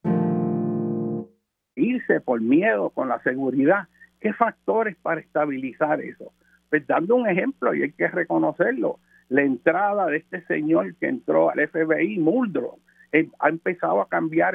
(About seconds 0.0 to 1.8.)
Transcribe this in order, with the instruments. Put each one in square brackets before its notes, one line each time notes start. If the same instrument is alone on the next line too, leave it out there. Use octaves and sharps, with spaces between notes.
[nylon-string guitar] A#2 D3 D#3 F3 G3 A3